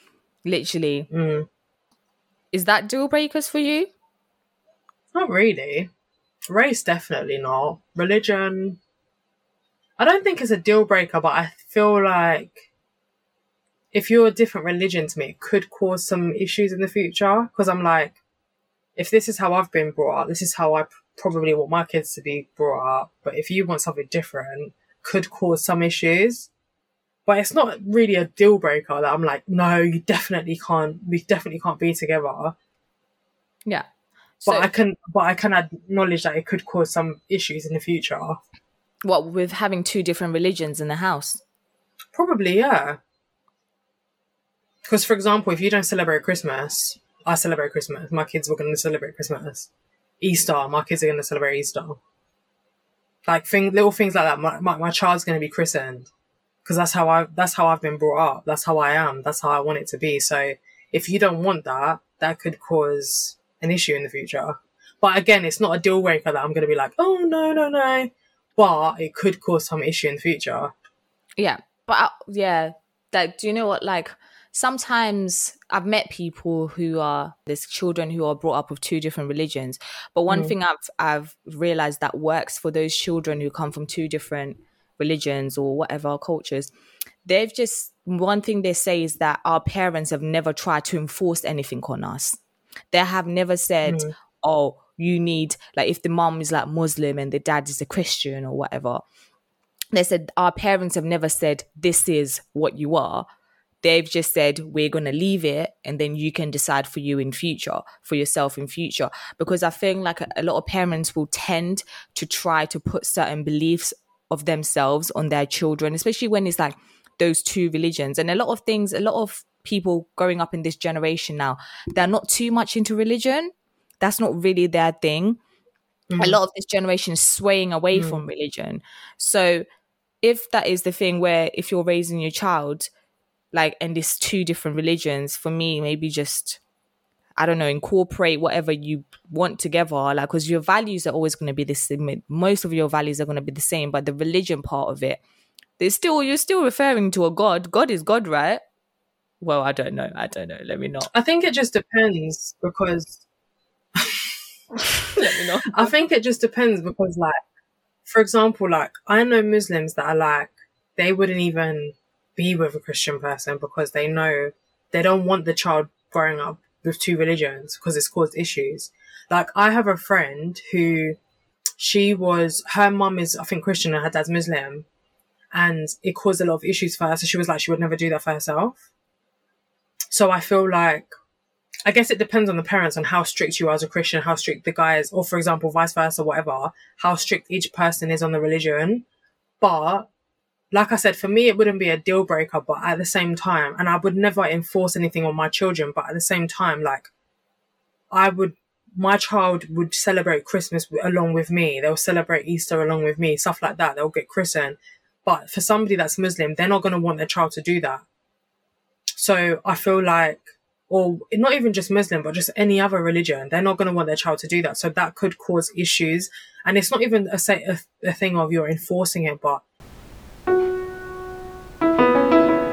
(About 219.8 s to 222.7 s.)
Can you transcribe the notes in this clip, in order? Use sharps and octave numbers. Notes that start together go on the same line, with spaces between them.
F#4
E4
B3
C#4
E4
E4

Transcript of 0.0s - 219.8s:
literally Mm. is that deal breakers for you Not really. Race, definitely not. Religion, I don't think it's a deal breaker, but I feel like if you're a different religion to me, it could cause some issues in the future. Because I'm like, if this is how I've been brought up, this is how I probably want my kids to be brought up. But if you want something different, could cause some issues. But it's not really a deal breaker that I'm like, no, you definitely can't, we definitely can't be together. yeah But so I can, but I can acknowledge that it could cause some issues in the future. what with having two different religions in the house Probably, yeah. Because, for example, if you don't celebrate Christmas, I celebrate Christmas. My kids were going to celebrate Christmas. Easter, my kids are going to celebrate Easter. Like thing, little things like that. My, my, my child's going to be christened because that's how I that's how I've been brought up. That's how I am. That's how I want it to be. So if you don't want that, that could cause an issue in the future. But again, it's not a deal breaker that I'm going to be like, oh no no no. But it could cause some issue in the future. Yeah, but I, yeah, like, do you know what? Like, sometimes I've met people who are there's children who are brought up with two different religions. But one Mm. thing I've I've realized that works for those children who come from two different religions or whatever cultures, they've just one thing they say is that our parents have never tried to enforce anything on us. They have never said, Mm. "Oh, you need like if the mom is like Muslim and the dad is a Christian or whatever." They said our parents have never said this is what you are. They've just said we're going to leave it and then you can decide for you in future, for yourself in future. Because I think like a, a lot of parents will tend to try to put certain beliefs of themselves on their children, especially when it's like those two religions. And a lot of things, a lot of people growing up in this generation now, they're not too much into religion. That's not really their thing. A mm. lot of this generation is swaying away mm. from religion. So if that is the thing where if you're raising your child, like, and there's two different religions, for me, maybe just I don't know, incorporate whatever you want together, like, because your values are always going to be the same. Most of your values are going to be the same, but the religion part of it, there's still you're still referring to a god. God is God, right? Well, I don't know. I don't know. Let me not. I think it just depends because Let me not. I think it just depends because, like, for example, like I know Muslims that are like they wouldn't even be with a Christian person because they know they don't want the child growing up with two religions because it's caused issues. Like I have a friend who she was her mum is I think Christian and her dad's Muslim, and it caused a lot of issues for her. So she was like she would never do that for herself. So I feel like I guess it depends on the parents on how strict you are as a Christian, how strict the guy is, or for example, vice versa, whatever, how strict each person is on the religion. But like I said, for me, it wouldn't be a deal breaker, but at the same time, and I would never enforce anything on my children, but at the same time, like, I would, my child would celebrate Christmas along with me. They'll celebrate Easter along with me, stuff like that. They'll get christened. But for somebody that's Muslim, they're not going to want their child to do that. So I feel like, or not even just Muslim, but just any other religion, they're not going to want their child to do that. So that could cause issues. And it's not even a, say, a, a thing of you're enforcing it, but